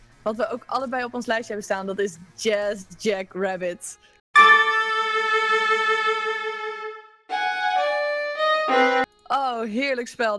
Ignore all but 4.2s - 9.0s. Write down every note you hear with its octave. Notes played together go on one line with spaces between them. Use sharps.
A4 D6 A6
F#5 G#5
D5
D#5
C4 B4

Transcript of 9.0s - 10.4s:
Oh, heerlijk spel.